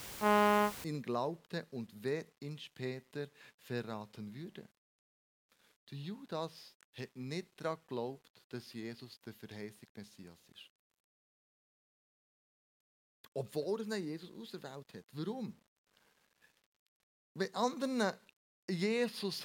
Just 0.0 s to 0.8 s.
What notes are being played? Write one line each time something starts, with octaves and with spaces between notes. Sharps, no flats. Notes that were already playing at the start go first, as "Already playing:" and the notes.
G#3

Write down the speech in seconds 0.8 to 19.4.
ihn glaubte und wer ihn später verraten würde. Der Judas hat nicht daran geglaubt, dass Jesus der verheißige Messias ist. Obwohl er Jesus auserwählt hat. Warum? Wenn anderen Jesus